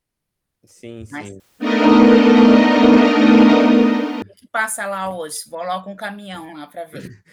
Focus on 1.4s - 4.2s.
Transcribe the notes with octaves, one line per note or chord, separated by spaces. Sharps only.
A3 B3 D4 D#4 A#4 D#5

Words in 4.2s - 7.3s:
o que passa lá hoje? Vou logo com um caminhão lá para ver.